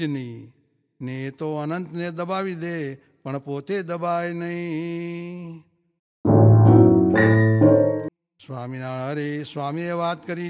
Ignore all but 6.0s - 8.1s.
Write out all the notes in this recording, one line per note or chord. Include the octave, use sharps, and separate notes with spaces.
A1 D2 G#2
F#2 F#3 B3 D#4 E4
A2 A6 A#6
D#3 A4 C5 C#5